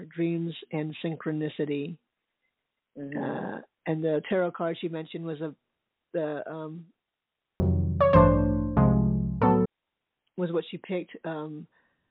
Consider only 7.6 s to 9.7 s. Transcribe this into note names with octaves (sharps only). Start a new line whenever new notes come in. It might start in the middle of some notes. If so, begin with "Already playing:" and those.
Already playing: F2 C3 D#3 F#3
C#5
A1 G2 E3 A3 D4 C5
C2 C3 F3 G#3
A2 F#3 B3 A4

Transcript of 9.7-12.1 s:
was what she picked. Um,